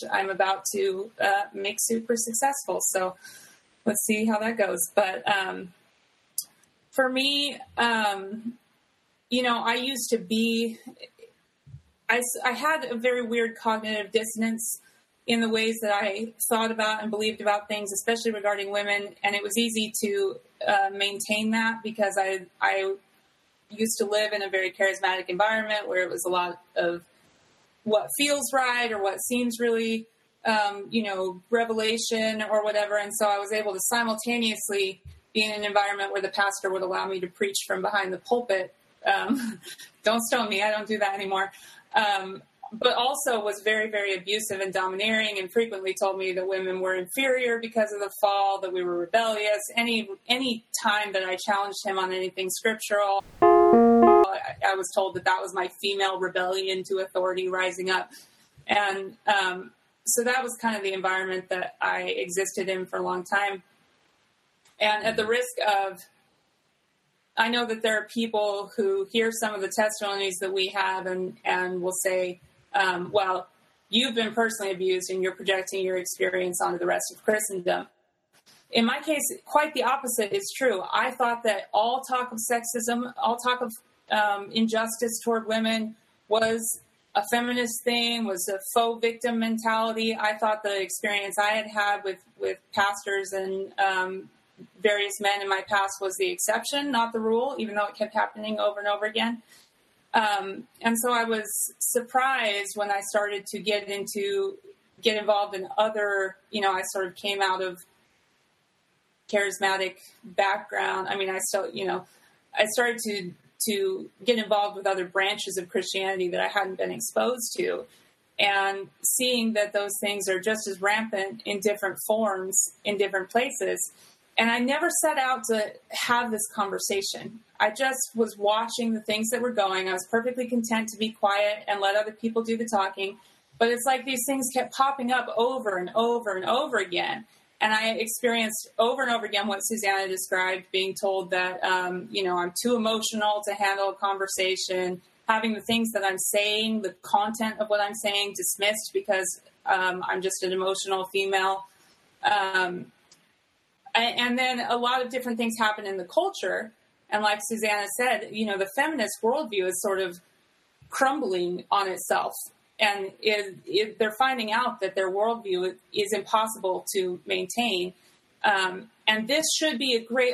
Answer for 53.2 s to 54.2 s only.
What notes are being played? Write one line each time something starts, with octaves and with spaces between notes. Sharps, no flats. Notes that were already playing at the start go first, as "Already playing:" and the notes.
F4 G#4
A#3
F4 G#4